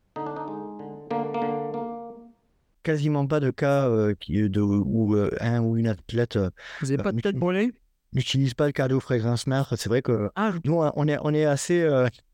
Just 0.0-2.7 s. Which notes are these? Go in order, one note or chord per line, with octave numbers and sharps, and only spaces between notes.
D3 D#4
D4
D#4
G#3
D3
D3 A#3
A#3
D3
A#3